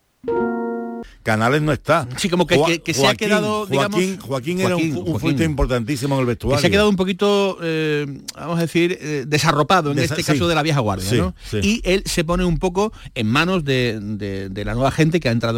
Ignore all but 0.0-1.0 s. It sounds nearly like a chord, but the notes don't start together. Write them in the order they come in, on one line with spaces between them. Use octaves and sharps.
C4 A#4 F4 F#4 A#3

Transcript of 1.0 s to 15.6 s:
Canales no está. Sí, como que, que, se ha quedado, digamos... Joaquín, era un, un importantísimo en el vestuario. Que se ha quedado un poquito, eh, vamos a decir, eh, desarropado en este caso de la vieja guardia, ¿no? Y él se pone un poco en manos de, la nueva gente que ha entrado